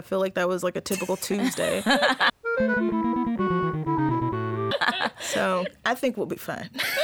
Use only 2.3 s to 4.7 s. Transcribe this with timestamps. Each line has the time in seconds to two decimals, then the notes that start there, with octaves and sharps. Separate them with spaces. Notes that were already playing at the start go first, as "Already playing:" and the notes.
2.45 A#4
2.56 C5
2.60 A3
2.68 B4
2.76 A3 F4
2.92 A3 E4
3.04 A#3
3.16 B3
3.26 A#3
3.39 G3 F#4
3.50 F3
3.62 E3
3.73 D#3
3.86 D3 E4
3.97 C#3 D#4
4.08 B2 E4
4.20 B2 E4
4.32 A2 F#4
4.52 F#4
4.56 G4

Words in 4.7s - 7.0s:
So I think we'll be fine.